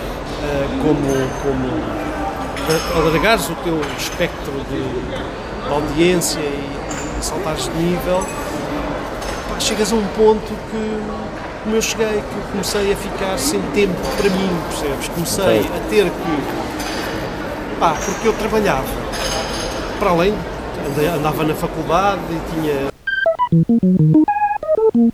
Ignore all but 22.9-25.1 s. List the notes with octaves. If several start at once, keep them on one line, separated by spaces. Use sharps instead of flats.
G6
E5
B5
E3
A#3
F#3
D#3
D#4
G#5
D#5
A4
A#3